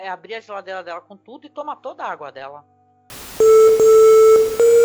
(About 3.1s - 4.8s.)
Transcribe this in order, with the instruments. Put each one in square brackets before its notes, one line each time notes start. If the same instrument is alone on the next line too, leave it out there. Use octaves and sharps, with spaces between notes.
[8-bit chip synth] A4
A4
A#4